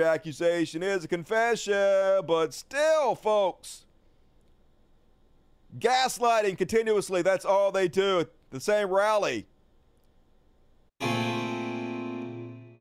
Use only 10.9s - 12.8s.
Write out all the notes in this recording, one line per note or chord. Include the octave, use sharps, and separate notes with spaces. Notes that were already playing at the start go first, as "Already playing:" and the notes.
A#2 A3 C4 G#4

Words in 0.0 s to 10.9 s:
accusation is a confession, but still, folks, gaslighting continuously, that's all they do the same rally.